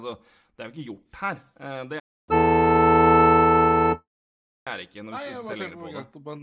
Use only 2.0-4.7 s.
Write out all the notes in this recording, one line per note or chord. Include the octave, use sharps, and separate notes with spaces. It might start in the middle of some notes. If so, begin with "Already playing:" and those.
E2 A4 E6